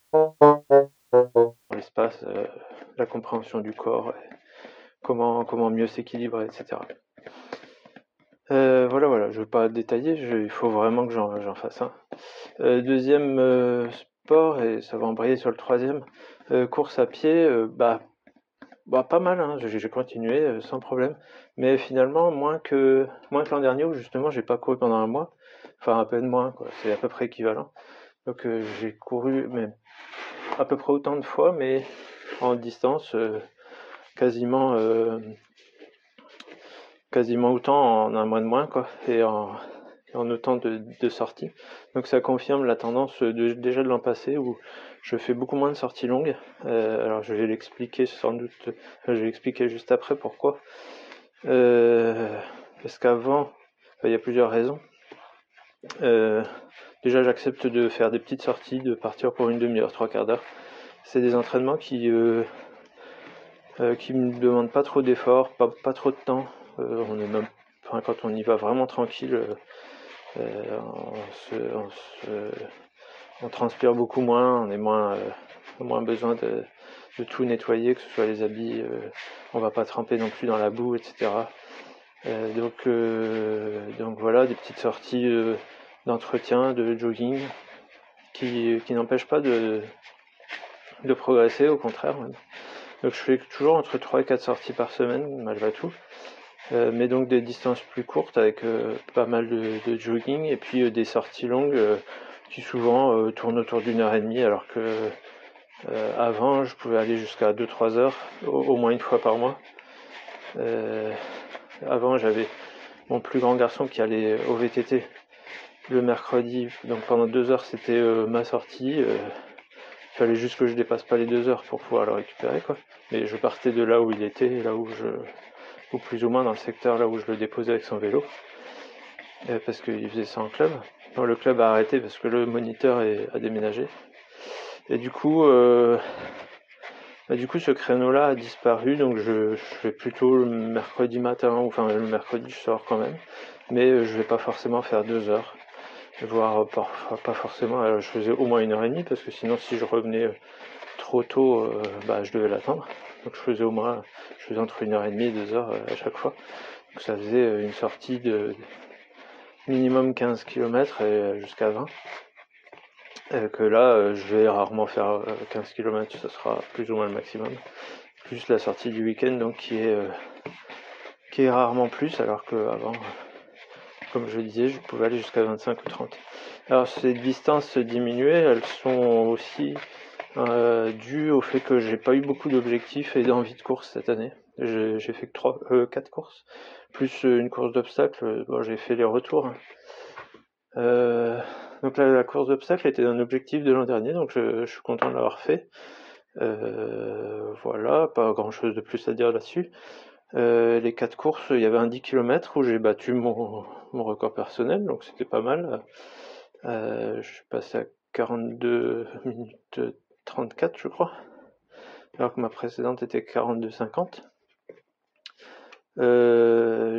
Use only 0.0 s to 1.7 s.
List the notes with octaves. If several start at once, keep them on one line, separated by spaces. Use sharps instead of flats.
D#3
D3
C#3
B2
A#2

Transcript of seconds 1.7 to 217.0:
l'espace, euh, la compréhension du corps, comment, comment mieux s'équilibrer, etc. Euh, voilà, voilà, je veux pas détailler, il faut vraiment que j'en fasse un. Euh, deuxième euh, sport, et ça va embrayer sur le troisième, course à pied, bah, bah pas mal, hein, j'ai continué sans problème, mais finalement moins que moins que l'an dernier où justement j'ai pas couru pendant un mois, enfin à peine moins, c'est à peu près équivalent. Donc j'ai couru mais à peu près autant de fois, mais en distance quasiment quasiment autant en un mois de moins, quoi, et en, autant de, sorties. Donc ça confirme la tendance déjà de l'an passé où je fais beaucoup moins de sorties longues. Euh, alors je vais l'expliquer sans doute, je vais expliquer juste après pourquoi. Euh, parce qu'avant, il y a plusieurs raisons. Euh, déjà j'accepte de faire des petites sorties, de partir pour une demi-heure, trois quarts d'heure. C'est des entraînements qui qui me demandent pas trop d'efforts, pas, pas trop de temps. On est même, quand on y va vraiment tranquille, on, transpire beaucoup moins, on est moins, moins besoin de, tout nettoyer, que ce soit les habits, on va pas tremper non plus dans la boue, etc. donc, donc voilà, des petites sorties d'entretien, de jogging, qui, qui n'empêchent pas de, de progresser, au contraire. Donc je fais toujours entre 3 et 4 sorties par semaine, malgré tout. Euh, mais donc des distances plus courtes avec euh, pas mal de, jogging et puis euh, des sorties longues qui souvent tournent autour d'une heure et demie alors que avant je pouvais aller jusqu'à 2-3 heures au, moins une fois par mois. avant j'avais mon plus grand garçon qui allait au VTT le mercredi donc pendant deux heures c'était ma sortie. il fallait juste que je dépasse pas les deux heures pour pouvoir le récupérer quoi. Mais je partais de là où il était, là où je ou plus ou moins dans le secteur là où je le déposais avec son vélo, euh, parce qu'il faisait ça en club. Le club a arrêté parce que le moniteur a déménagé. Et du coup, euh, bah, du coup, ce créneau-là a disparu, donc je, fais plutôt le mercredi matin, ou enfin le mercredi je sors quand même, mais euh, je vais pas forcément faire deux heures, voire pas forcément. je faisais au moins une heure et demie parce que sinon, si je revenais trop tôt, bah, je devais l'attendre. Donc je faisais au moins, je faisais entre une heure et demie et deux heures euh, à chaque fois. Donc ça faisait euh, une sortie de minimum 15 km et euh, jusqu'à 20. que là, je vais rarement faire 15 km, ça sera plus ou moins le maximum. Plus la sortie du week-end, donc qui est, qui est rarement plus, alors qu'avant, comme je disais, je pouvais aller jusqu'à 25 ou 30. Alors ces distances diminuées, elles sont aussi euh, dû au fait que j'ai pas eu beaucoup d'objectifs et d'envie de course cette année. J'ai fait que trois, euh, quatre courses, plus une course d'obstacles. Bon, j'ai fait les retours. Euh, donc la, la course d'obstacles était un objectif de l'an dernier, donc je, suis content de l'avoir fait. Euh, voilà, pas grand chose de plus à dire là-dessus. Euh, les quatre courses, il y avait un 10 km où j'ai battu mon, mon record personnel, donc c'était pas mal. je suis passé à 42 minutes 34, je crois, alors que ma précédente était 42,50. Euh,